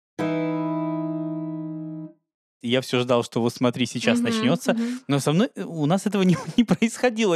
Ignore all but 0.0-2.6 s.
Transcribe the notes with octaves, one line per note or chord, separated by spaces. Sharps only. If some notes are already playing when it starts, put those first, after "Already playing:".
E3 D#4 E4